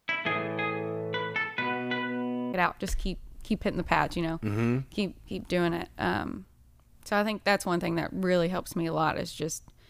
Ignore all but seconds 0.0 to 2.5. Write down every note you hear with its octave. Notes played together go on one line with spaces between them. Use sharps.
E4
A2 E3 A3 G#4
G#4
B4
A4
B2 B3 B4
B4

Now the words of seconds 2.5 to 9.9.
it out, just keep keep hitting the pads, you know, keep keep doing it. Um, so I think that's one thing that really helps me a lot is just